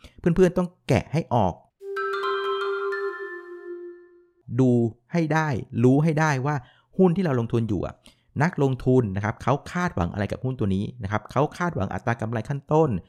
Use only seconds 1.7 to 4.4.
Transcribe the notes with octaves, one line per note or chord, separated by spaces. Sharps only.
G4
E6 G6
D6 F6
C6 E6
C6 E6
D6 F6
F6 A6
F4